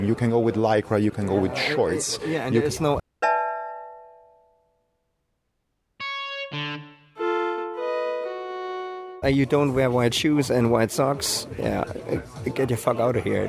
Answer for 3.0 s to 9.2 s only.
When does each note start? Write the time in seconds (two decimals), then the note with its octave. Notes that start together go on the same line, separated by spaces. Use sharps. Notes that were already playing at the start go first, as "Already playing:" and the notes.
3.22 B4 D5 E5 G#5 A5
6.01 C#5
6.53 D3
7.17 F4 A4
7.75 B4 D#5
8.27 F#4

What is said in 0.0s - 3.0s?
You can go with lycra. You can go with shorts. Yeah, and you there's no.